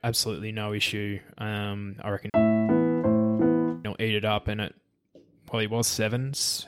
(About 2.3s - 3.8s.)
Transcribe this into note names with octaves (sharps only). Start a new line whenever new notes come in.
A2 E5
E3 B3
A2 C5
E3 B3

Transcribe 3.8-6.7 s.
he'll eat it up, and it well he was sevens.